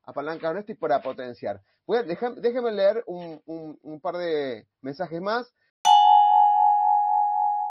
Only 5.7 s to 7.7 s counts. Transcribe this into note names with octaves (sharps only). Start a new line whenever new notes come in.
F#5 G#5 A5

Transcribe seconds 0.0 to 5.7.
Apalancar esto y para potenciar. Voy déjeme leer un, un, par de mensajes más.